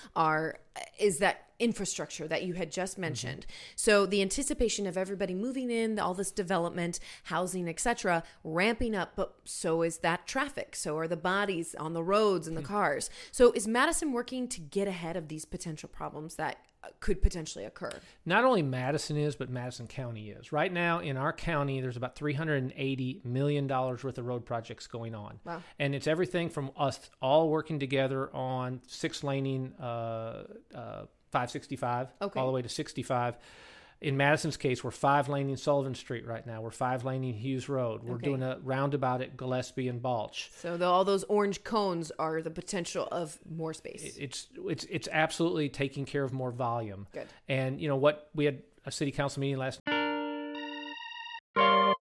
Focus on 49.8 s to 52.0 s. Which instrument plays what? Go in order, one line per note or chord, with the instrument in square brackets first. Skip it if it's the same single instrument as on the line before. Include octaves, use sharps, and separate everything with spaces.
[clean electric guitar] D4 A#4
[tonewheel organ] A#5
[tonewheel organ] G3 D5 [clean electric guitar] A#4 C#5 F5 [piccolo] C6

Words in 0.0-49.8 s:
are is that infrastructure that you had just mentioned. So the anticipation of everybody moving in, all this development, housing, etc., ramping up, but so is that traffic. So are the bodies on the roads and the cars. So is Madison working to get ahead of these potential problems that uh, could potentially occur? Not only Madison is, but Madison County is. Right now in our county, there's about $380 million worth of road projects going on. Wow. And it's everything from us all working together on six laning uh, uh, 565 Okay. all the way to 65. In Madison's case, we're five laning Sullivan Street right now. We're five laning Hughes Road. We're Okay. doing a roundabout at Gillespie and Balch. So the, all those orange cones are the potential of more space. it's it's it's absolutely taking care of more volume. Good. And you know what? We had a city council meeting last